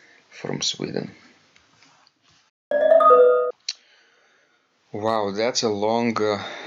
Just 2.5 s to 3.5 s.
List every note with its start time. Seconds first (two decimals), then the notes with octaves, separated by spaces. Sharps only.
2.71 D5
2.81 D#5
2.91 E5
3.00 D#6
3.10 B4